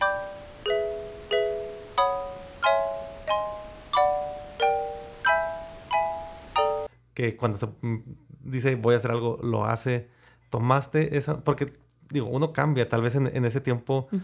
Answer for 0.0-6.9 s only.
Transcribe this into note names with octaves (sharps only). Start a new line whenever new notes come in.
D5 G5 B5 D6 G6
G#4 B4 E5
G#4 B4 E5
C#5 F#5 B5 D#6
C#5 E5 G#5 C6 F6
D#5 G#5 C6
D5 F#5 B5 D6
A#4 D5 G5
E5 G#5 B5 E6 G6
E5 G#5 B5
A4 D5 G5 A#5 D#6